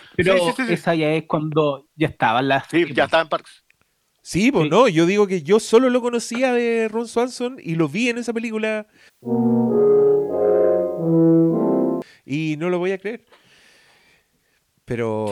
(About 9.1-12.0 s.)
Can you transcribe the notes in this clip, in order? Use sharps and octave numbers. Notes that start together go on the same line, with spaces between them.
B2 A#3
D3 F#3 F4 G#4
F#2 F#3 F4 G#4 C5 D#5
E3
G3 A3 A#3 C4 E4 F4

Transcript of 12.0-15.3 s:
y no lo voy a creer. Pero.